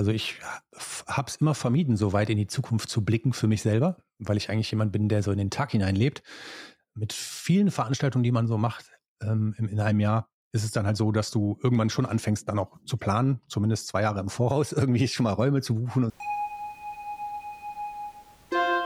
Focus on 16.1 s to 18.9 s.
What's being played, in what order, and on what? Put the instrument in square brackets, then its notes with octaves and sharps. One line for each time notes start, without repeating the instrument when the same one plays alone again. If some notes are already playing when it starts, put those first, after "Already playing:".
[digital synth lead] G#5
[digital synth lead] F4 [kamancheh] C5 F5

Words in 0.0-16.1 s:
Also ich habe es immer vermieden, so weit in die Zukunft zu blicken für mich selber, weil ich eigentlich jemand bin, der so in den Tag hineinlebt. Mit vielen Veranstaltungen, die man so macht ähm, in einem Jahr, ist es dann halt so, dass du irgendwann schon anfängst, dann auch zu planen, zumindest zwei Jahre im Voraus, irgendwie schon mal Räume zu buchen und